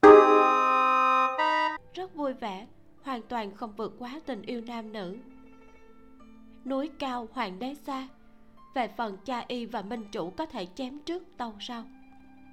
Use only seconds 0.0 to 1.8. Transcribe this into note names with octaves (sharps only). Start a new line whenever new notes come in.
C4 D#4 G4 G#4 D#6
D#4 A#5 B5